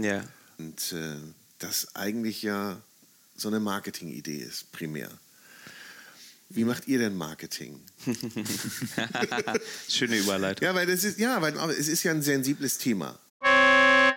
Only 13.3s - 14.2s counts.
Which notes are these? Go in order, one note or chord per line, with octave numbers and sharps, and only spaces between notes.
C4 C#5